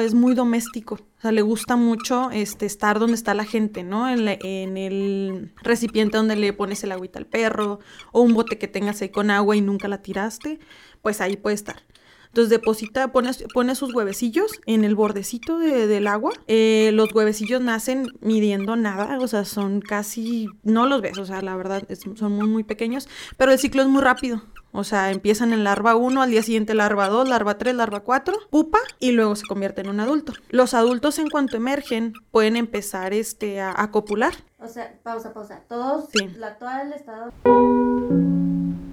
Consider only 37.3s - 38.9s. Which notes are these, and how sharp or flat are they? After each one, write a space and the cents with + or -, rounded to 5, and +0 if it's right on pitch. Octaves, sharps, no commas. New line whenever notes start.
B3 +0 G4 +40 B4 -35
F3 +0 C#4 +0